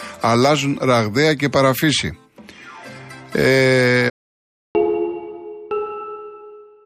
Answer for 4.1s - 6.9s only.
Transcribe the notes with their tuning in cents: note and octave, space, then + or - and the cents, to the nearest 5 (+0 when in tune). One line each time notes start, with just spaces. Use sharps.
F4 -15 G#4 +25
G#4 +20 E6 +0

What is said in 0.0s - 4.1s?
αλλάζουν ραγδαία και παραφύση. Ε,